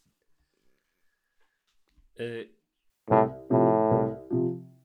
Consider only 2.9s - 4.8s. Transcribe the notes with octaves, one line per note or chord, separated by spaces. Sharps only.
C2 A2
A2 C3 F3
C2
C3 F3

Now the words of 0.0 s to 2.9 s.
eh,